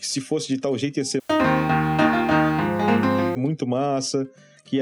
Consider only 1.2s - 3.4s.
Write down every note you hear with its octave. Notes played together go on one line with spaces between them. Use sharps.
D#4
D#2 D#3 C4
D#2 D#3
D#2 D#3 D#4
F4
D#2 D#3 D#4
G#2 F3
G#3
G#2 F3 A#3
C4
F3